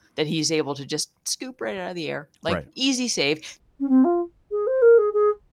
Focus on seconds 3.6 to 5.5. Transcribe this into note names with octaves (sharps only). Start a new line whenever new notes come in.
C#4
C4
F4
G#4
C5
A#4
G#4
G#4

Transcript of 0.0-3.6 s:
that he's able to just scoop right out of the air. Like Right. easy save.